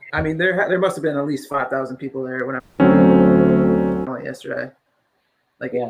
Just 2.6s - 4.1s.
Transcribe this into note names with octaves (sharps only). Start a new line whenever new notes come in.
D2 F#3 C4 C#4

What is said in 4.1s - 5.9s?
went yesterday. Like Yeah.